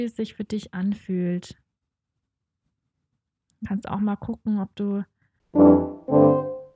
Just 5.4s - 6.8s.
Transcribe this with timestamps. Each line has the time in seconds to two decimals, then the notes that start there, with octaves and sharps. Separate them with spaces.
5.54 F2 E3 G3 D4
6.08 G2 D3 A3 C4 C5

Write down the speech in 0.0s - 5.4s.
es sich für dich anfühlt. Du kannst auch mal gucken, ob du